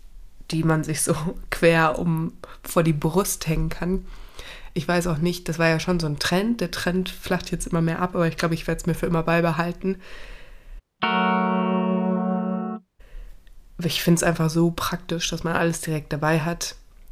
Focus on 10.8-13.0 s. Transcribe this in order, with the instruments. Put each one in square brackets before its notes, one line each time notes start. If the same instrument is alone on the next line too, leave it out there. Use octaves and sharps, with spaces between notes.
[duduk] F#3 [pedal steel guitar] A3 F#4 A#4